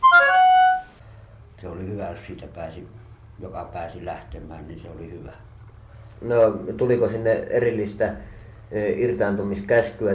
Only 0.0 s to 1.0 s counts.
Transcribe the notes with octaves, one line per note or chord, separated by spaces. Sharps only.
C6
F5
C#5
F#5